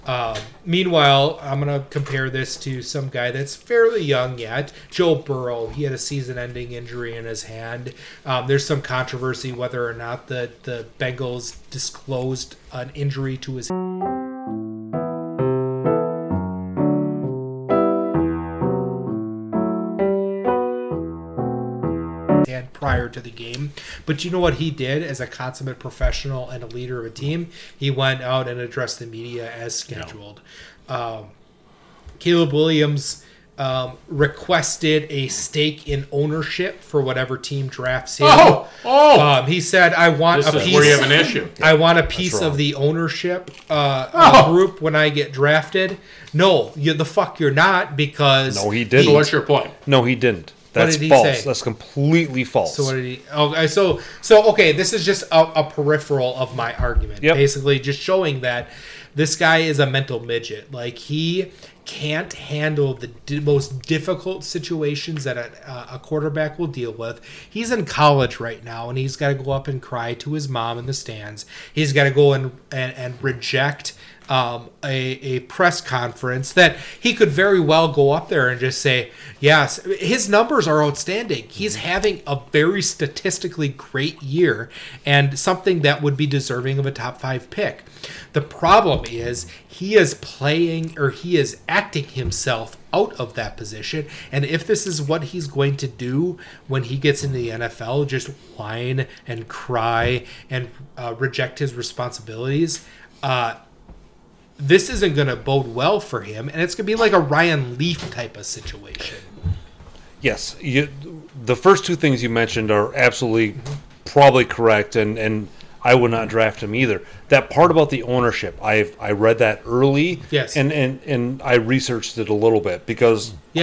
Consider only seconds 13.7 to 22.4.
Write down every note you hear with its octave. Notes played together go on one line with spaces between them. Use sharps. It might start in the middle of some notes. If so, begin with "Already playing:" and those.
Already playing: F#3
C4 G4
A2
E3 B3 E4
C3
E3 B3 E4 A4
F#2
D3 F#3 A3 D4
C3
G3 B3 E4
E2
C3 F#3 B3
A2
F#3 A3 E4
G3
B3 F#4 B4
E2
B2 A3 C4 F#4
E2
D3 F#3 A3 D4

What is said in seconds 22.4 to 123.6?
hand prior to the game. But you know what he did as a consummate professional and a leader of a team? He went out and addressed the media as scheduled. Um, Caleb Williams um, requested a stake in ownership for whatever team drafts him. Oh, oh, Um, he said, "I want this a piece. where you have an issue. I want a piece of the ownership uh, Oh. group when I get drafted." No, you the fuck you're not because No, he didn't. So what's your point? No, he didn't. That's did he false. say? That's completely false. So what did he? Okay, so so okay, this is just a, a peripheral of my argument. Yep. Basically, just showing that This guy is a mental midget. Like he can't handle the di- most difficult situations that a, a quarterback will deal with. He's in college right now, and he's got to go up and cry to his mom in the stands. He's got to go and and, and reject um, a, a press conference that he could very well go up there and just say, yes, his numbers are outstanding. He's having a very statistically great year and something that would be deserving of a top five pick. The problem is he is playing or he is acting himself out of that position. And if this is what he's going to do when he gets into the NFL, just whine and cry and uh, reject his responsibilities, uh, this isn't going to bode well for him, and it's going to be like a Ryan Leaf type of situation. Yes, you, the first two things you mentioned are absolutely probably correct, and and I would not draft him either. That part about the ownership, I I read that early, Yes. and and and I researched it a little bit because Yeah.